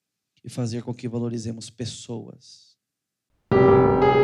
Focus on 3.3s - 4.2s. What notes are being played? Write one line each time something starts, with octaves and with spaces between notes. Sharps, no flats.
F1 G4
F1
F1
G#4